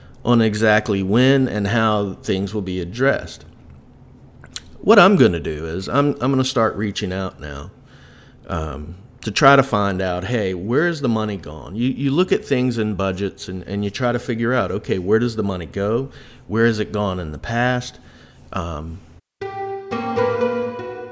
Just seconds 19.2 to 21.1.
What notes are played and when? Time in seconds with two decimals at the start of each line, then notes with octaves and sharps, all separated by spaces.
19.41 G4
19.91 A#3 C4 C#4
20.16 A#3 A#4 B4
20.41 B4
20.79 F#4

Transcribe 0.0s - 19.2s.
on exactly when and how things will be addressed. What I'm going to do is I'm I'm going to start reaching out now um, to try to find out, hey, where's the money gone? You, you look at things in budgets and, and you try to figure out, okay, where does the money go? Where has it gone in the past? Um,